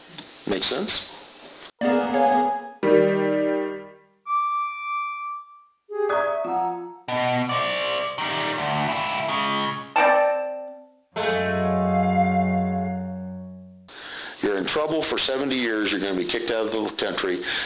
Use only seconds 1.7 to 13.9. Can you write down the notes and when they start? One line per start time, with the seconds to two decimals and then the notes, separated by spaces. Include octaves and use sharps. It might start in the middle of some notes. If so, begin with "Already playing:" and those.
1.81 A#3 B3 G#4 A#4 D5 E7
2.14 C#5 F5 G#5
2.83 D#3 G3
4.28 D6
5.90 G4 G#4
6.09 D5 E5 A#5 C#6 D#6 G#6
6.45 F3 F4 F#5 A#5 E6
7.08 B2
7.49 C5 D5
8.18 D#3 G3
8.58 D2
8.88 C#2 E4
9.28 C#3 G#3
9.96 C4 D5 G5 A5
11.16 F#2 F#3 G#3 A3 F5